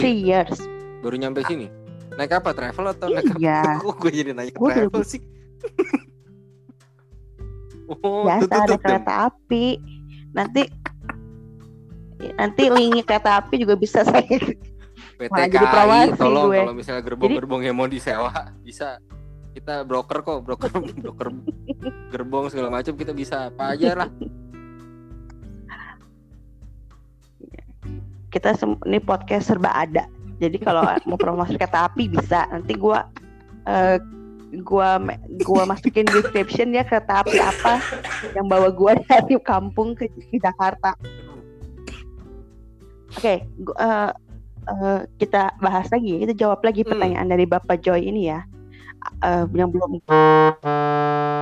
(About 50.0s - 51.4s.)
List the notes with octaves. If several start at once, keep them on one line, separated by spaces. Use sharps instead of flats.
D#3
D3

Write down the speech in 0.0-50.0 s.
three years Baru nyampe sini. Naik apa? Travel atau naik apa? Iya. Kok gue jadi ke Gua travel dulu- sih? oh, biasa tutup ada kereta api nanti nanti linknya kereta api juga bisa saya PT Wah, tolong gue. kalau misalnya gerbong-gerbong yang mau disewa bisa kita broker kok broker broker gerbong segala macam kita bisa apa aja lah kita ini podcast serba ada. Jadi kalau mau promosi kereta api bisa. Nanti gua eh, gua me- gua masukin description ya kereta api apa yang bawa gua dari kampung ke, ke Jakarta. Oke gu- eh, eh, kita bahas lagi. Kita jawab lagi Hmm. pertanyaan dari Bapak Joy ini ya. Eh, yang belum